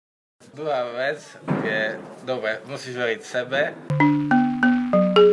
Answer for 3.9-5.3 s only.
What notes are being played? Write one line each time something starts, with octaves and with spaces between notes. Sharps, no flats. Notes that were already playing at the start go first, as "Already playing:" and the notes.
Already playing: D3
D4
B3
B3
F#3
G#4